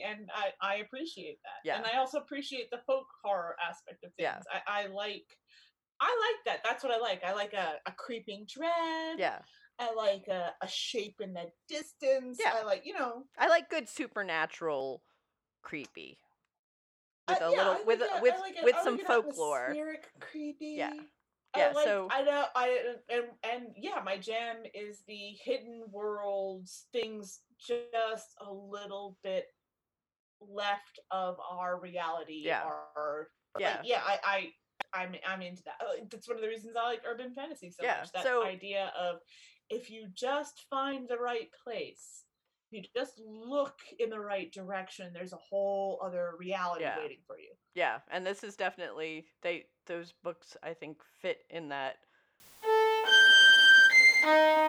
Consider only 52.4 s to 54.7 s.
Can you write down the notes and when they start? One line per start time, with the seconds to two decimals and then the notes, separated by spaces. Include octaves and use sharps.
52.65 A4
53.08 G6
53.93 C7
54.27 D#4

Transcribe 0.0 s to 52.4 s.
And I, I appreciate that. Yeah. And I also appreciate the folk horror aspect of things. Yeah. I, I like I like that. That's what I like. I like a, a creeping dread. yeah I like a, a shape in the distance. Yeah. I like, you know, I like good supernatural creepy. With Uh, a yeah, little I with like with a- with some like folklore. atmospheric creepy. Yeah. I Yeah, like, so- I know I and and yeah, my jam is the hidden worlds things just a little bit left of our reality. Yeah. Yeah. like, yeah. I I I'm I'm into that. Uh, That's one of the reasons I like urban fantasy so Yeah, much. That so- idea of if you just find the right place. If You just look in the right direction. There's a whole other reality Yeah. waiting for you. Yeah, and this is definitely they those books I think fit in that